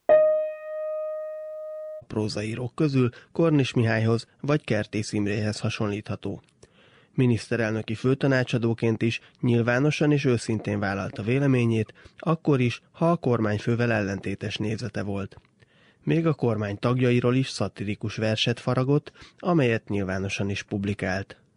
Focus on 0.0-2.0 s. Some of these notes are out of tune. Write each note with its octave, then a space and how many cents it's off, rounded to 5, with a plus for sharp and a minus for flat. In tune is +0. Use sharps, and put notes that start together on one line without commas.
D#5 -10